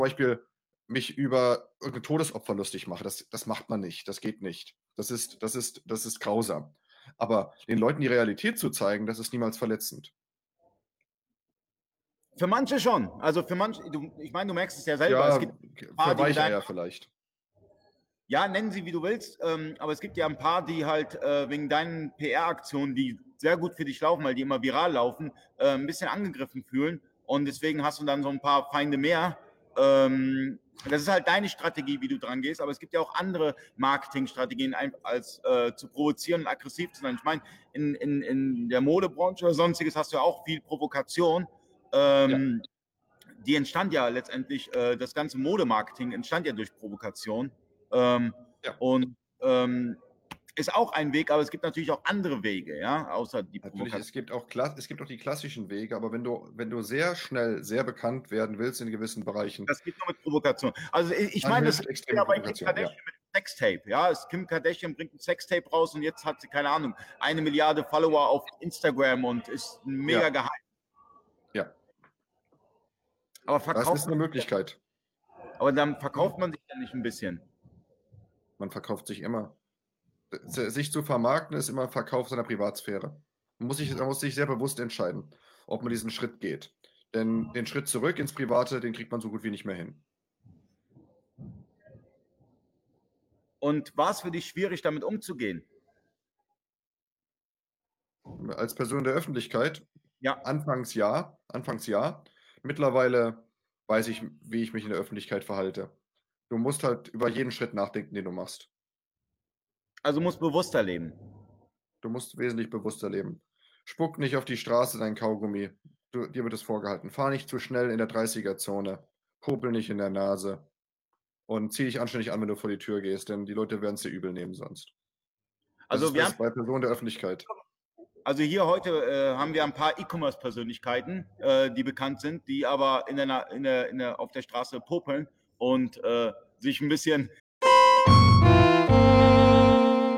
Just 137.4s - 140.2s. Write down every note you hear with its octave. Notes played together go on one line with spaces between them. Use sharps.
C5 B5
A1 F#2 A#2 C#6
E3 F4
G1 A#3 C4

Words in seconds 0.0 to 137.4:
Beispiel mich über irgendein Todesopfer lustig mache. Das, das macht man nicht. Das geht nicht. Das ist, das ist, das ist grausam. Aber den Leuten die Realität zu zeigen, das ist niemals verletzend. Für manche schon. Also für manche, du, ich meine, du merkst es ja selber. Ja, es gibt paar, die ja vielleicht. Ja, nennen sie wie du willst, ähm, aber es gibt ja ein paar, die halt äh, wegen deinen PR-Aktionen, die sehr gut für dich laufen, weil die immer viral laufen, äh, ein bisschen angegriffen fühlen und deswegen hast du dann so ein paar Feinde mehr. Ähm, das ist halt deine Strategie, wie du dran gehst, aber es gibt ja auch andere Marketingstrategien, als äh, zu provozieren und aggressiv zu sein. Ich meine, in, in, in der Modebranche oder sonstiges hast du ja auch viel Provokation. Ähm, Die entstand ja letztendlich, äh, das ganze Modemarketing entstand ja durch Provokation. Ähm, Ja. Und ähm, ist auch ein Weg, aber es gibt natürlich auch andere Wege, ja, außer die Natürlich, Provokation. es gibt auch es gibt auch die klassischen Wege, aber wenn du, wenn du sehr schnell sehr bekannt werden willst in gewissen Bereichen, Das geht nur mit Provokation. Also ich, ich meine, das ist ja bei Kim Kardashian mit dem Sextape. Ja, es, Kim Kardashian bringt ein Sextape raus und jetzt hat sie, keine Ahnung, eine Milliarde Follower auf Instagram und ist mega Ja. geheim. Ja. Aber das verkauft, ist eine Möglichkeit. aber dann verkauft man sich ja nicht ein bisschen. Man verkauft sich immer. Sich zu vermarkten ist immer Verkauf seiner Privatsphäre. Man muss sich, man muss sich sehr bewusst entscheiden, ob man diesen Schritt geht. Denn den Schritt zurück ins Private, den kriegt man so gut wie nicht mehr hin. Und war es für dich schwierig, damit umzugehen? Als Person der Öffentlichkeit, Ja. anfangs ja, anfangs ja. Mittlerweile weiß ich, wie ich mich in der Öffentlichkeit verhalte. Du musst halt über jeden Schritt nachdenken, den du machst. Also musst bewusster leben. Du musst wesentlich bewusster leben. Spuck nicht auf die Straße dein Kaugummi. Du, dir wird es vorgehalten. Fahr nicht zu schnell in der 30er-Zone. Popel nicht in der Nase. Und zieh dich anständig an, wenn du vor die Tür gehst, denn die Leute werden es dir übel nehmen sonst. Das Also ist wir haben bei Personen der Öffentlichkeit. Also hier heute äh, haben wir ein paar E-Commerce-Persönlichkeiten, äh, die bekannt sind, die aber in der, in der, in der, auf der Straße popeln und äh, sich ein bisschen